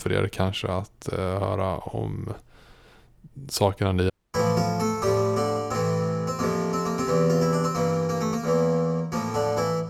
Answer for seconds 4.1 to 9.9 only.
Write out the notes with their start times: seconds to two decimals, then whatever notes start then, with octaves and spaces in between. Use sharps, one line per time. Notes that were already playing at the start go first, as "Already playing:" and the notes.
4.34 A2 E3 F3 E4
4.57 F3 F4
4.80 A3 A4
5.02 A2 F3 G3 G4
5.36 D3 D4
5.71 A2 C3 E3 C4
6.27 C4
6.39 F2 C3 F3 A#3
6.73 C4
6.85 A#3
6.98 C3 C4
7.07 E2 E3
7.30 F4
7.41 E4
7.53 D4
7.64 C4
7.75 G2 E3 A#3
8.09 A#3
8.21 A3
8.33 A#3
8.44 E2 E3
9.12 A2 F3 A#3
9.34 D3 D4
9.57 E3 E4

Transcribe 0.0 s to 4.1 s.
för er kanske att eh, höra om sakerna ni